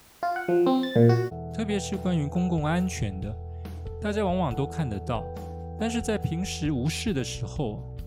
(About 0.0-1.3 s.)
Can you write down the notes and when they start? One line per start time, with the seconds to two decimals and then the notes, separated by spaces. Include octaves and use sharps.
0.23 F4
0.36 F#5
0.48 F3
0.66 C4
0.83 A6
0.96 A#2
1.09 F#4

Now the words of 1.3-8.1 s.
特别是关于公共安全的，大家往往都看得到，但是在平时无视的时候，